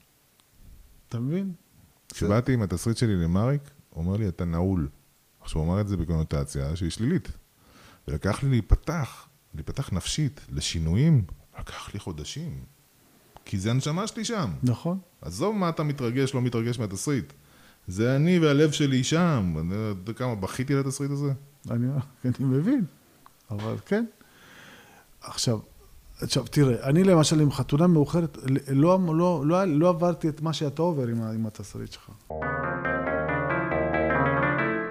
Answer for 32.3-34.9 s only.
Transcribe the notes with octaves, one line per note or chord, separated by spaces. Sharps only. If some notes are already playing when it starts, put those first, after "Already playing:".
Already playing: D#2
C#3 B3
F3 C4
D#2 C4
D#2 C#4
C#3 D4
F3 E4
D#2 E4
D#2 E4
C#3 C4
C#4
F3
D4
A3 E4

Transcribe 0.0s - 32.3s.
אתה מבין? כשבאתי עם התסריט שלי למריק, הוא אומר לי, אתה נעול. עכשיו, הוא אמר את זה בקונוטציה שהיא שלילית. ולקח לי להיפתח, להיפתח נפשית, לשינויים, לקח לי חודשים. כי זה הנשמה שלי שם. נכון. עזוב מה אתה מתרגש, לא מתרגש מהתסריט. זה אני והלב שלי שם. אני לא יודע כמה בכיתי לתסריט הזה. אני, אני מבין, אבל כן. עכשיו, עכשיו, תראה, אני למשל עם חתונה מאוחרת, לא, לא, לא, לא עברתי את מה שאתה עובר עם, עם התסריט שלך.